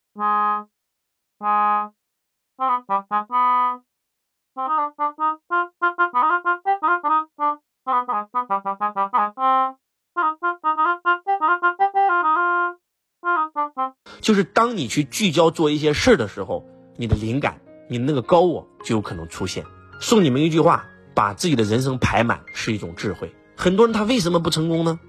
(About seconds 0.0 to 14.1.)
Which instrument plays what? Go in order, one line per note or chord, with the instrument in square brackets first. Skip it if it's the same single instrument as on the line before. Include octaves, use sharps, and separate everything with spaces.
[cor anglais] G#3
G#3
C4
B3
G3
G#3
B3
C4
D#4
D4
D4
D#4
F4
F4
F4
B3
D#4
F4
F4
G4
D#4
F4
D4
D#4
D4
C4
B3
B3
G#3
B3
G3
G3
G#3
G3
B3
G#3
C4
F4
D#4
F4
D#4
D#4
F4
F4
G4
D#4
F4
F4
G4
G4
F4
D#4
F4
F4
D#4
D4
C4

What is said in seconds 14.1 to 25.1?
就是当你去聚焦做一些事儿的时候，你的灵感、你的那个高我就有可能出现。送你们一句话：把自己的人生排满是一种智慧。很多人他为什么不成功呢？